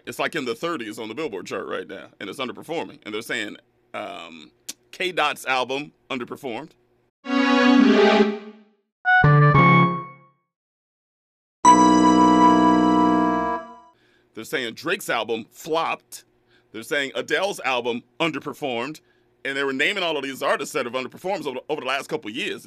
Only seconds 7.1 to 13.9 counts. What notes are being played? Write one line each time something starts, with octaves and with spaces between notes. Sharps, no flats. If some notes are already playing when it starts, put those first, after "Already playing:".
B3 C#4 C#5
G#3 A3 G4 G#4
F#5
D3 D5
D5
C#3 F3 C#6
B1 A#3 E4 B5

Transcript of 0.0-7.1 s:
It's like in the 30s on the Billboard chart right now, and it's underperforming. And they're saying um, K. Dot's album underperformed.